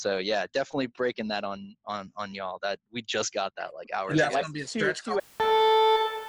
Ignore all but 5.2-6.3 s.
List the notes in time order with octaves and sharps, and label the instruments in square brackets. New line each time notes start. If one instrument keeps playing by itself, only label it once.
[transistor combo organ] A4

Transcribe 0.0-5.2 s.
So yeah definitely breaking that on on on y'all. That we just got that like hours Yeah, ago. it's gonna be a two, two goal.